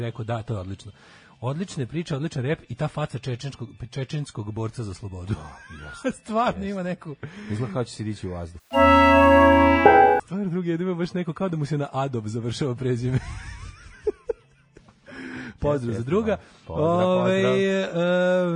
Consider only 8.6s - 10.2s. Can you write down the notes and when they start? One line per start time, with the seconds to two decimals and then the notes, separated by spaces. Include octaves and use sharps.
8.74 E2 C#4 C#5 E5 A#5
9.24 E4
9.85 G#4 B4 G5